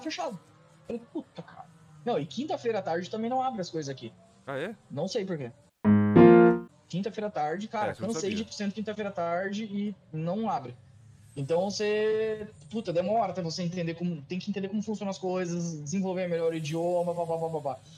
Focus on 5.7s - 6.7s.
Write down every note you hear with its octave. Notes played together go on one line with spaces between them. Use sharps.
G#2
F3 A#3 F4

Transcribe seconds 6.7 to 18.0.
Quinta-feira à tarde, cara, É, cansei de ir pro centro quinta-feira à tarde e não abre. Então você. Puta, demora até você entender como. Tem que entender como funcionam as coisas, desenvolver melhor o idioma, blá, blá, blá, blá, blá.